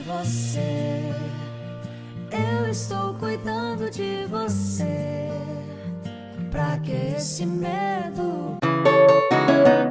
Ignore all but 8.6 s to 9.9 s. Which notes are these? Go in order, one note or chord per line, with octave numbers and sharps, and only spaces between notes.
C#3 E3
A4 C#5
A4 C#5
C#3 E3 G#3 D#4 F#4
C#4 E4
B3 D#4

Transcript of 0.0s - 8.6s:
você. Eu estou cuidando de você. Pra que esse medo?